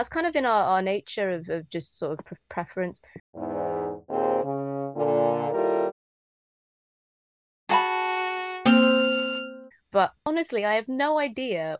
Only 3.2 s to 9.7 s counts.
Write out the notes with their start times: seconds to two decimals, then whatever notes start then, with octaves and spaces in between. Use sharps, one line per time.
3.35 E2 G#2
4.10 D#2 A#2 C4 G#4 C5
4.43 C#3
4.95 A#2 D3
5.51 D#2 G3 E4 F4 A4 A#4
7.69 F#4 G#4 A5 B5
8.66 A#3 C4 F6